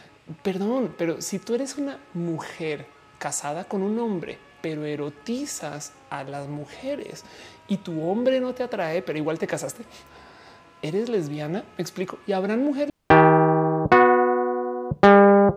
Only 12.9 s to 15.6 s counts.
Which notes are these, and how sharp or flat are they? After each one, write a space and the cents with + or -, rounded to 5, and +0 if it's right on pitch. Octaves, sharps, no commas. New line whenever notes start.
D#3 +40 G4 +0 A5 -20
B3 +0 F#4 -25
G3 +40 A4 +0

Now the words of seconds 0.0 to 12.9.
perdón, pero si tú eres una mujer casada con un hombre, pero erotizas a las mujeres y tu hombre no te atrae, pero igual te casaste, eres lesbiana. Me explico. Y habrán mujeres